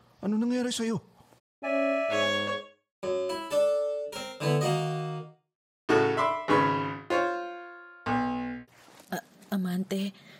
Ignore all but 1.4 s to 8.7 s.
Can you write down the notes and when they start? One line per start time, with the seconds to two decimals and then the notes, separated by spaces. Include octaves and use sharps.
1.63 C#4 D5 E5 G#5
2.10 G#2 C#5
3.03 F#2
3.29 E4
3.51 D4 A4
4.13 C4 A#4
4.40 D3 E3 B3
4.61 D#3 A#3 F#4 D#5
5.89 A2 C#3 D#4 F#4 A4 F#6
6.17 E5 B5 C6 D6
6.48 G#1 G#2 C#3 B4 C#6
7.10 F4 C5 C#5
8.06 B1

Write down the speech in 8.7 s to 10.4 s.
Uh, amante,